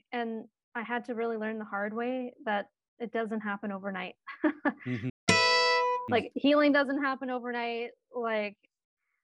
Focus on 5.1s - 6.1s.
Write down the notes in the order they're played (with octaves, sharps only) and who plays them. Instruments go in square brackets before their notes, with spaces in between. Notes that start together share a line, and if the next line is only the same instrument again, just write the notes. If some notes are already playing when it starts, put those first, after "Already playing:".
[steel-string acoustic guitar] B4 [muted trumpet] E5